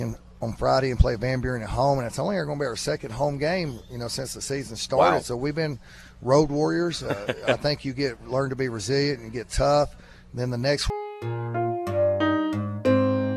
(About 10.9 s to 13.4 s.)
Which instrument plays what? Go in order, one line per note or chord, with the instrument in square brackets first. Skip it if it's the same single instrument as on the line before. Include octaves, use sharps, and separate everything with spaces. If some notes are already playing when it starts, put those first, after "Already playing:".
Already playing: [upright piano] G#4
[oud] A#2
[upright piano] F4
[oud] G2
[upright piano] D#4
[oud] G#2
[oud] G#2 [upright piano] C4